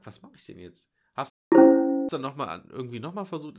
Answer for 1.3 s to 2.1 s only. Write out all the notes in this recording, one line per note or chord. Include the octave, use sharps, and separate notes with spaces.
C#4 E4 C5